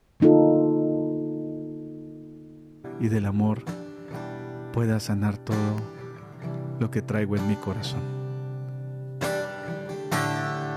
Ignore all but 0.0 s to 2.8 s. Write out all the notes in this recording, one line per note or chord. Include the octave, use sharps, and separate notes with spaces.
D3 A#3 D#4 F4 A4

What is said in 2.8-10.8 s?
y del amor pueda sanar todo lo que traigo en mi corazón.